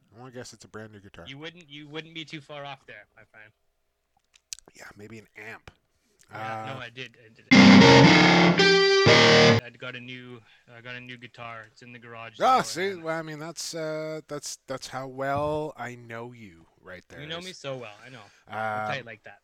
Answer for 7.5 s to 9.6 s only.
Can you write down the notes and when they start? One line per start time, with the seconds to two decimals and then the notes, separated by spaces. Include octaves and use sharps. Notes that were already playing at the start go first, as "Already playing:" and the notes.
7.52 G3 A#3 C4
7.81 C3 C#4 A#4
8.04 F3 D#4
8.59 G4
9.06 A#2 A#4 D#5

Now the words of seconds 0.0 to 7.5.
I want to guess it's a brand new guitar. You wouldn't you wouldn't be too far off there, my friend. yeah, maybe an amp. Yeah, Uh, no, I did. I, did.